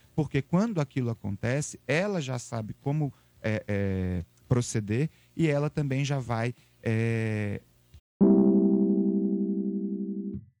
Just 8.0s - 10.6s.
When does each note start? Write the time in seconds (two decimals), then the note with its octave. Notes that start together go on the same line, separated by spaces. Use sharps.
8.21 G3 G#3 A#3 C4 E4 G4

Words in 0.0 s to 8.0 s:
porque quando aquilo acontece, ela já sabe como é, é, proceder e ela também já vai é,